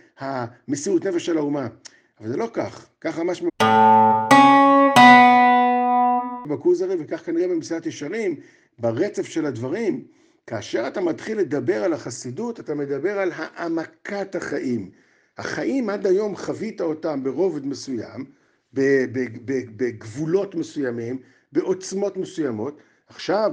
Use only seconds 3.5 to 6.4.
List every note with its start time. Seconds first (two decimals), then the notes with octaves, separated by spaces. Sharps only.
3.60 A2
4.31 C#4
4.96 B3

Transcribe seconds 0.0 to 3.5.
המסירות נפש של האומה. אבל זה לא כך, ככה משמע